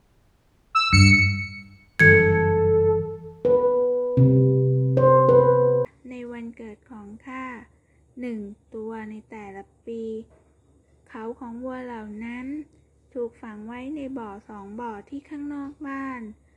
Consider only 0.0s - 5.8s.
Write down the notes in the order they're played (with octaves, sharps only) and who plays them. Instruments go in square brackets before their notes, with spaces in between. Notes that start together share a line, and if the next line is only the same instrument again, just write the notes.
[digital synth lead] E6
[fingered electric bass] G2 [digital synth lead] C#7
[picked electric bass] F#1 G2 E3 [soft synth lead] A4 [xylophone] G#6 C#7
[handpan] B4
C3
C5
B4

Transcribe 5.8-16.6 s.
ในวันเกิดของข้าหนึ่งตัวในแต่ละปีเขาของวัวเหล่านั้นถูกฝังไว้ในบ่อสองบ่อที่ข้างนอกบ้าน